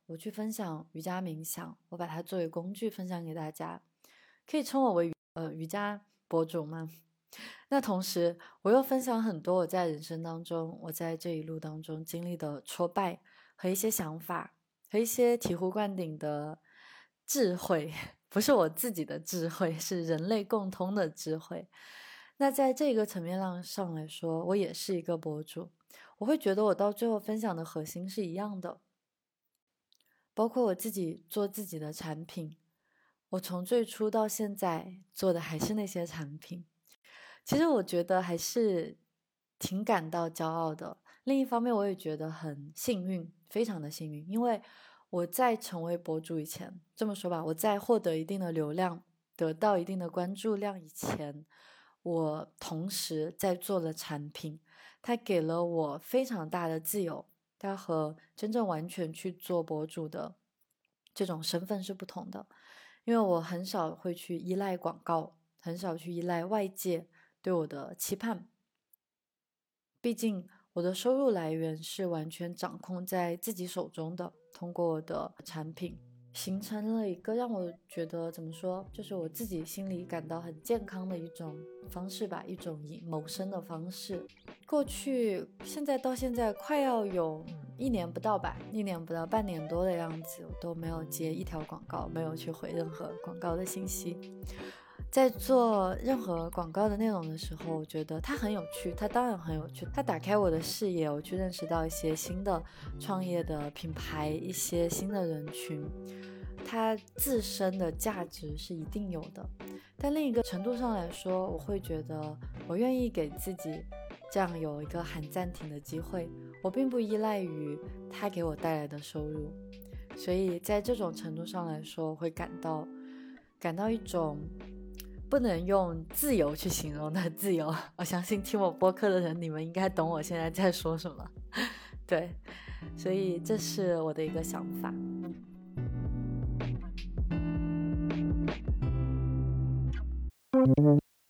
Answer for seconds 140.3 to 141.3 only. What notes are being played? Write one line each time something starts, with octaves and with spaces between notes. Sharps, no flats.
C4
C3
D3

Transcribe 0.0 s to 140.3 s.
我去分享瑜伽冥想，我把它作为工具分享给大家，可以称我为呃瑜伽博主吗？那同时，我又分享很多我在人生当中，我在这一路当中经历的挫败和一些想法，和一些醍醐灌顶的。智慧不是我自己的智慧，是人类共通的智慧。那在这个层面上上来说，我也是一个博主。我会觉得我到最后分享的核心是一样的，包括我自己做自己的产品。我从最初到现在做的还是那些产品。其实我觉得还是挺感到骄傲的。另一方面，我也觉得很幸运，非常的幸运，因为。我在成为博主以前，这么说吧，我在获得一定的流量、得到一定的关注量以前，我同时在做了产品，它给了我非常大的自由，它和真正完全去做博主的这种身份是不同的，因为我很少会去依赖广告，很少去依赖外界对我的期盼，毕竟。我的收入来源是完全掌控在自己手中的，通过我的产品，形成了一个让我觉得怎么说，就是我自己心里感到很健康的一种方式吧，一种以谋生的方式。过去、现在到现在，快要有一年不到吧，一年不到，半年多的样子，我都没有接一条广告，没有去回任何广告的信息。在做任何广告的内容的时候，我觉得它很有趣，它当然很有趣，它打开我的视野，我去认识到一些新的创业的品牌，一些新的人群，它自身的价值是一定有的。但另一个程度上来说，我会觉得我愿意给自己这样有一个喊暂停的机会，我并不依赖于它给我带来的收入，所以在这种程度上来说，会感到感到一种。不能用自由去形容的自由， 我相信听我播客的人，你们应该懂我现在在说什么。对，所以这是我的一个想法。